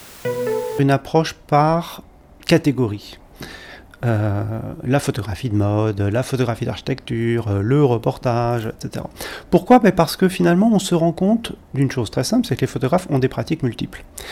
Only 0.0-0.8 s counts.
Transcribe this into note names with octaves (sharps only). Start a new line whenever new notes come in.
B2 B4
A4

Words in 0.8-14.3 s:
une approche par catégorie. Euh, la photographie de mode, la photographie d'architecture, euh, le reportage, etc. Pourquoi? Ben Parce que finalement, on se rend compte d'une chose très simple, c'est que les photographes ont des pratiques multiples.